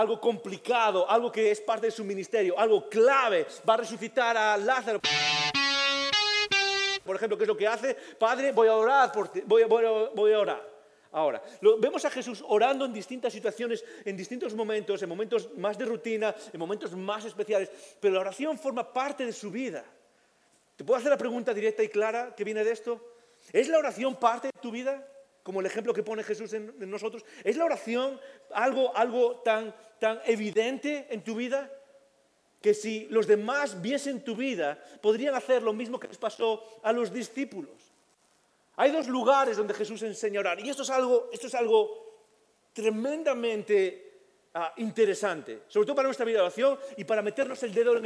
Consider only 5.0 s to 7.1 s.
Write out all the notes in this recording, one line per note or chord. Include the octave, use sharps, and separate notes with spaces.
A4 F#5
C#4
G#4
G4